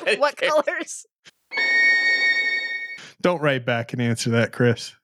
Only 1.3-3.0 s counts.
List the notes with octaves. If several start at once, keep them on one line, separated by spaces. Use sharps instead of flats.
A#6 C#7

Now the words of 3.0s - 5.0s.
Don't write back and answer that, Chris.